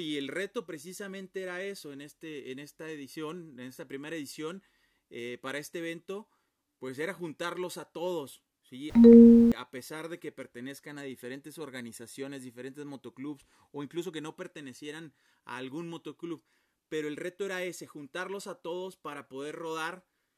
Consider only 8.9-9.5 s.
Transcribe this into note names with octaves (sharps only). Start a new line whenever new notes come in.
A#3
A#4
A#3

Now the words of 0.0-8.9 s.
Y el reto precisamente era eso en, este, en esta edición, en esta primera edición, eh, para este evento, pues era juntarlos a todos, ¿sí?